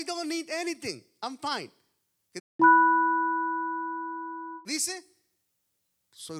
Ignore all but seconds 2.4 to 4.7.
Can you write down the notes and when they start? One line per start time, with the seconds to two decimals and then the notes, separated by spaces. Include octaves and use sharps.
2.59 E4 B5 F#6